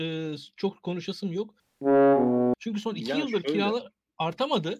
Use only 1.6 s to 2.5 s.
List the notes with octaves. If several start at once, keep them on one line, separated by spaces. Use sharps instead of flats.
C#3
B2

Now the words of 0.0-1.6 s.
e, çok konuşasım yok.